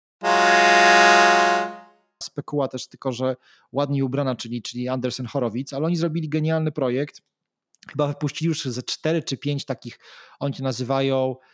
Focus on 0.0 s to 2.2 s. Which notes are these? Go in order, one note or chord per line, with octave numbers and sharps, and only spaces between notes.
F#3 G#3 F4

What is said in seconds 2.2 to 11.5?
spekuła też tylko, że ładnie ubrana, czyli, czyli Andersen Horowitz, ale oni zrobili genialny projekt, Chyba wypuścili już ze cztery czy pięć takich, oni to nazywają